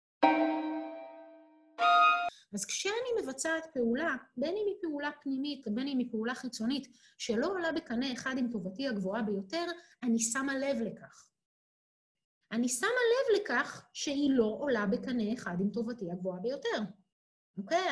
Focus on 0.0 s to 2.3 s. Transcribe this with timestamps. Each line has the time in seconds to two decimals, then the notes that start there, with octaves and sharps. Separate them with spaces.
0.23 D#4 E5 G5
1.78 F5 D#6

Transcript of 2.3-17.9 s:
אז כשאני מבצעת פעולה, בין אם היא פעולה פנימית, בין אם היא פעולה חיצונית, שלא עולה בקנה אחד עם טובתי הגבוהה ביותר, אני שמה לב לכך. אני שמה לב לכך שהיא לא עולה בקנה אחד עם טובתי הגבוהה ביותר. אוקיי?